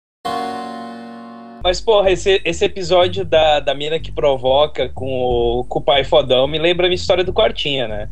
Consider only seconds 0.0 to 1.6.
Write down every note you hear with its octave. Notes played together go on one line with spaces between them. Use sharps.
A#2 F#3 C#4 F4 F#4 C6